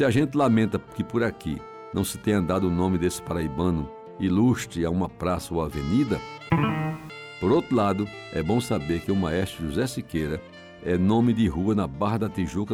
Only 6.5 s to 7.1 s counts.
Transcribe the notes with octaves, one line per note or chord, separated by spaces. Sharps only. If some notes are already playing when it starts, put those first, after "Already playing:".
E3
D3
A3
D#3